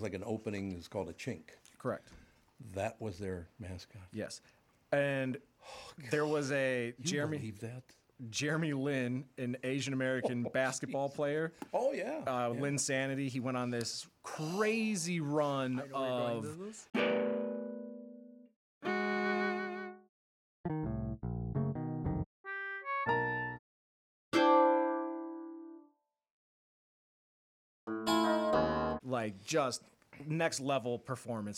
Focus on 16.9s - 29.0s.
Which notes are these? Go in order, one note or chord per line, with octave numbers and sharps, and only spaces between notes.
A3 B3 G4 A#4 B4 D5
G#3 F#4
D#3 F3
C2 A2
A#1
F#1 C#3 A3 A#3
B2 D#3
F#1 C2 F2 D#3
G4
C#5
B1 A#4 A5 A#5
D4 E4 C5 G5
A2
E4 F4 G#5
D#4 F4 D#5
D#2 B3 C#4 G#4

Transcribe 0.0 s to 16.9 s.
like an opening. It's called a chink. Correct. That was their mascot. Yes, and there was a You Jeremy believe that? Jeremy Lin, an Asian American basketball player. Oh yeah, uh, Linsanity. He went on this crazy run of